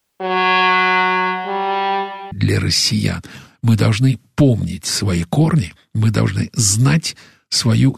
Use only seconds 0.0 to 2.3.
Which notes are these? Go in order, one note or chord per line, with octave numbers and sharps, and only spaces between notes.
F#3
G3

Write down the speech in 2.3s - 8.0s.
для россиян. Мы должны помнить свои корни, мы должны знать свою